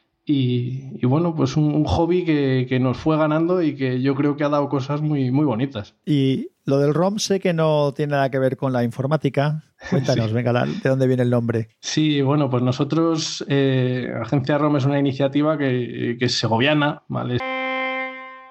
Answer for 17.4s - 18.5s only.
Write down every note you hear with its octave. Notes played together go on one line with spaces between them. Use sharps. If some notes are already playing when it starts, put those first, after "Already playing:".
Already playing: C4